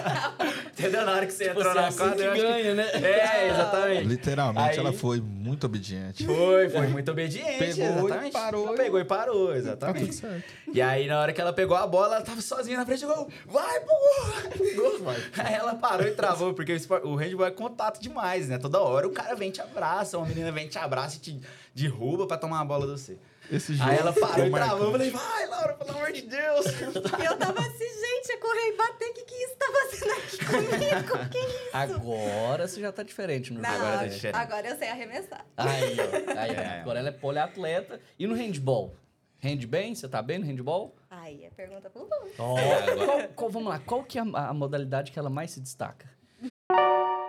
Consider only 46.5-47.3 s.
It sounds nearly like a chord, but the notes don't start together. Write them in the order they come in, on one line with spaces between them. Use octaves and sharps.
F#4 A#5 D5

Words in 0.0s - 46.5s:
Entendeu? Na hora que você Tipo, entrou você na assim quadra, que eu acho que- ganha, né? É, exatamente. Literalmente, Aí- ela foi muito obediente. Foi, foi muito obediente. Pegou e exatamente. parou Ela e- pegou e parou, Tá exatamente. certo. E aí, na hora que ela pegou a bola, ela tava sozinha na frente do gol. Vai, pô! Gol, vai. Aí ela parou e travou, porque o, handball é contato demais, né? Toda hora o cara vem e te abraça, uma menina vem e te abraça e te derruba pra tomar a bola do você. Esse jogo Aí ela parou e travou. Eu falei, vai, Laura, pelo amor de Deus. e eu tava assim, gente, é correr e bater, o que que isso tá fazendo aqui comigo? Que isso? Agora você já tá diferente no Não, Agora tá agora, diferente. eu sei arremessar. Aí, ó. Aí. É. Agora ela é poliatleta. E no handball? Rende bem? Você tá bem no handball? Aí é pergunta pro Lu. Ó, qual- qual- vamos lá, qual que é a, a modalidade que ela mais se destaca?